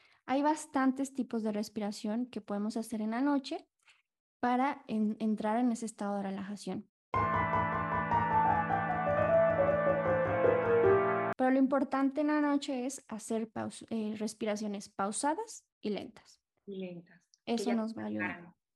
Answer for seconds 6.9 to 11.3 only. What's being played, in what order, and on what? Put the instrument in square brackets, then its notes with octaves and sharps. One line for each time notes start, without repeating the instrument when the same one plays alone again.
[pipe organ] E3 A3 D4 [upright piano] C6
[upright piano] B5
B5
C6
B5
A#5
A5
G5
G#5
G5
F#5
D5
D#5
E5
D#5
C#5
D5
C#5
C5
[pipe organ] A#2 F3 A3 C#4 E4 [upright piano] C5
[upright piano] B4
A#4
G4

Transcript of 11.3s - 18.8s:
Pero lo importante en la noche es hacer eh, respiraciones pausadas y lentas. Y lentas. Eso nos va a ayudar.